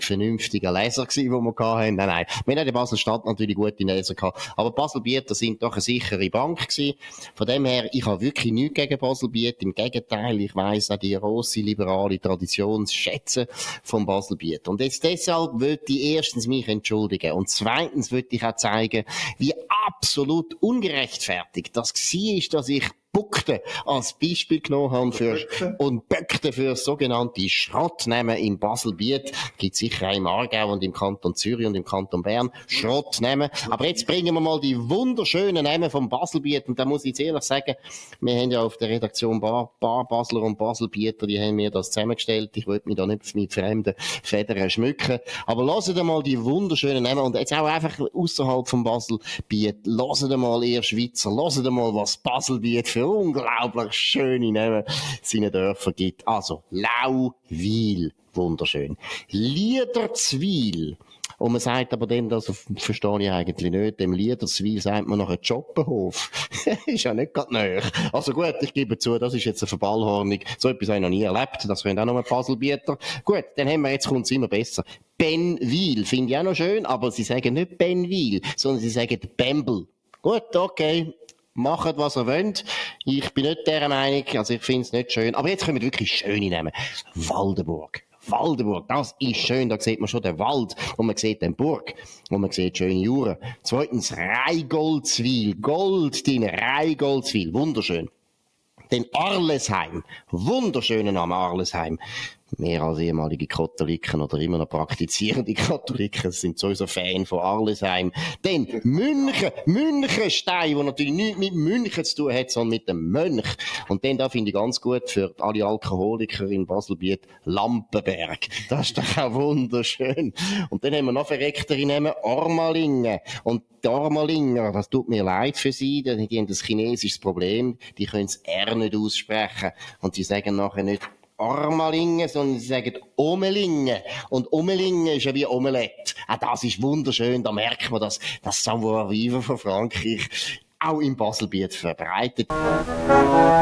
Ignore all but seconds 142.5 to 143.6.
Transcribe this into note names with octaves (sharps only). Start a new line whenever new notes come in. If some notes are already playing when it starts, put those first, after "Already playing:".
Already playing: D#3
E2 A#3
E2 B3
C#3 C#4
E3